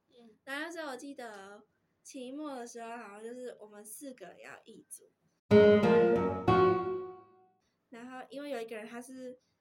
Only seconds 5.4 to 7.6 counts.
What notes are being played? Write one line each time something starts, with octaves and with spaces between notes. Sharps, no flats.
F#2 G#3
F3 A#3
F#2
F3 F#4